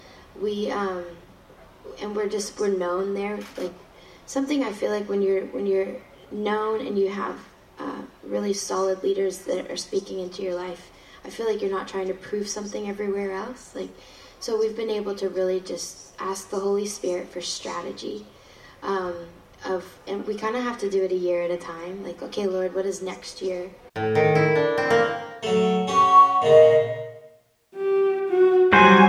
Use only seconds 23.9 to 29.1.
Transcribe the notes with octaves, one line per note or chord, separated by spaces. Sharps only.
A2
D#3
E4
D4
C4
A#3
F#3 A3
C#4 G4 F#5 C#6
A#2 C#3 D#5 F5
G4
F#4
F#3 G3 C5 G#5